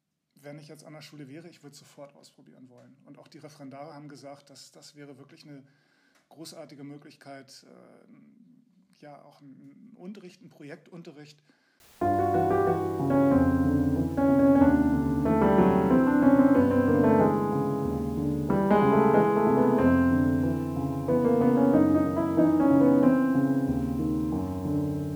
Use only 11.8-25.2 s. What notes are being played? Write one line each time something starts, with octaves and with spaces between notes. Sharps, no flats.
G2 F4
F#4
E3 F#4
G4
E3 F#4
C#3
C#4
F2 C4
D3
E3
C#4
C3
C#4
C#4
D#2 D4
D3
E3 A3
G3
C3 F#3
E3 C4
D4
C3 C#4
C4
G2 B3
C4
D3 A#3
A3
E3 G#3
C#3
D#2
D3
E3 G3
G#3
C#3
A3
E3 G#3
A3
C3
B3
F2 C4
D3
E3
C#3
E3 B3
A#3
C#3 B3
C#4
F#2 D#4
D#4
D#3
E4
E3 D#4
C#4
C#3
B3
E3 C4
C#3
D#2
D#3
F#2
D3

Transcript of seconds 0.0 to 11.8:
wenn ich jetzt an der Schule wäre, ich würde es sofort ausprobieren wollen. Und auch die Referendare haben gesagt, dass das wäre wirklich eine großartige Möglichkeit, ja, auch einen Unterricht, einen Projektunterricht